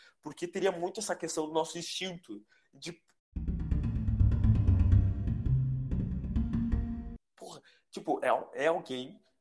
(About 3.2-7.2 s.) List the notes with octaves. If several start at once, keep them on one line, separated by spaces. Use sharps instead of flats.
D#3
F#3
D#3
D3
A#2
A2
A2
G2
A#2
A2
G2
F#2
G2
G2
A#2
C3
F#3
D#3
F#3
G3
A#3
A#3
A#3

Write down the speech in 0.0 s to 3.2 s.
porque teria muito essa questão do nosso instinto de,